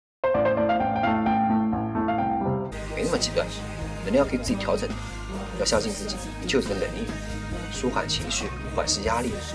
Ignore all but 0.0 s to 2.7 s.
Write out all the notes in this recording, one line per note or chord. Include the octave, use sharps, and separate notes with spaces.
C5
A1 D5
C5
A2 A3 D5
F5
A1 G5
G5
A2 A3 F5
A1 G5
A2 A3
A1
A2 A3
F5
C2 G5
C3 G3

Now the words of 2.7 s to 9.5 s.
没那么极端，能量可以自己调整的。要相信自己，就有这个能力，舒缓情绪、缓释压力，